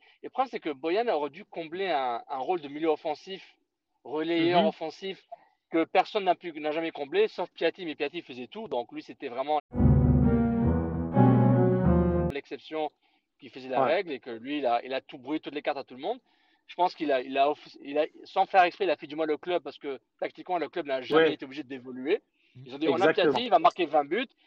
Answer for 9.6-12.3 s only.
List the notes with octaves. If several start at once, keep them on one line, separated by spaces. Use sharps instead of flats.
G1 D2 A2 C3 B3
G3 A#3
E2
B2 F#3 G3 A3 C4 C#4
F#3
D#2 F3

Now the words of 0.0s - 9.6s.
Le problème, c'est que Boyan aurait dû combler un, un rôle de milieu offensif relayeur mhm. offensif que personne n'a jamais comblé, sauf Piatti, mais Piatti faisait tout, donc lui c'était vraiment